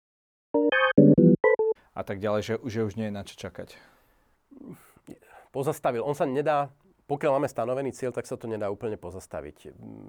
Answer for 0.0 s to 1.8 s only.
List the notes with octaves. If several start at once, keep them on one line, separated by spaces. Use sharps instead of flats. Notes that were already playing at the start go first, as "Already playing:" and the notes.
D4 A#4
C5 G#5 A5 C#6 D#6 G6
D3 G3 G#3 B3 C#4 D4
E3 F3 G3 B3
A4 B4 C5 B5
A4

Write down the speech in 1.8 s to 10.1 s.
a tak ďalej, že, že už nie je na čo čakať? Pozastavil. On sa nedá, pokiaľ máme stanovený cieľ, tak sa to nedá úplne pozastaviť.